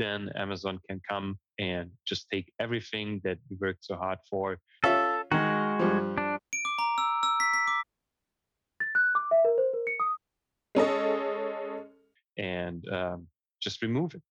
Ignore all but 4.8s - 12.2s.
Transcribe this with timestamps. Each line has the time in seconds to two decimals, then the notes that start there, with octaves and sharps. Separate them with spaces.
4.84 C#4 F4 A4 E5
5.32 D#3 G#3 F#4
5.79 G2 F3
6.18 D4
6.53 D7
6.65 D6
6.79 A#5
6.98 E6
7.23 E6
7.40 B6
7.53 B6
7.68 D6
8.80 A6
8.95 F#6
9.15 D6
9.31 E5
9.45 A#4
9.58 C5
9.73 A#4
9.87 C#7
10.00 D#6
10.75 G#3 C#4 A4 D#5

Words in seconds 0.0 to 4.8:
then, Amazon can come and just take everything that you worked so hard for